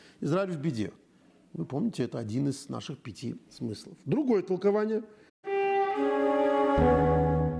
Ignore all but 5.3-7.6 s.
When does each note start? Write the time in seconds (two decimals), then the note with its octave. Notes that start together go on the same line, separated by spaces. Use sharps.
5.47 G4
5.96 C#4 D4 G#4
6.78 D#2 B3